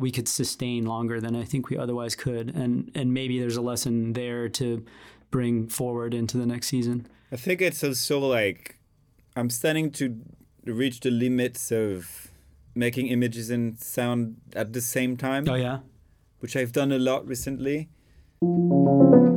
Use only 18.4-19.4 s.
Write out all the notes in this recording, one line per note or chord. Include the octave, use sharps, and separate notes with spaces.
F3
F3
C#3
C#3
F3 C4
F3 B3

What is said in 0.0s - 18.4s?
we could sustain longer than I think we otherwise could, and and maybe there's a lesson there to bring forward into the next season. I think it's also like I'm starting to reach the limits of making images and sound at the same time, Oh yeah, which I've done a lot recently.